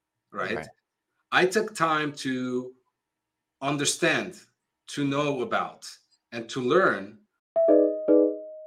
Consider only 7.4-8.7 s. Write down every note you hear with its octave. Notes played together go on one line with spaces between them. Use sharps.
E5
D#4 G#4 B4 D5 D#5
D#4 G#4 B4 D5